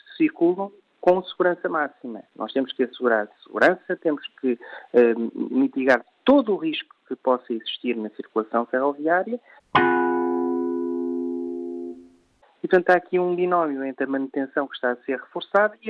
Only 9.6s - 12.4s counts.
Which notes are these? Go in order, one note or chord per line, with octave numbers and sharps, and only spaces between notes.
C4 F4 G#4 F#5 G#5 B5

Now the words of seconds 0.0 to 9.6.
circulam com segurança máxima. Nós temos que assegurar segurança, temos que eh, mitigar todo o risco que possa existir na circulação ferroviária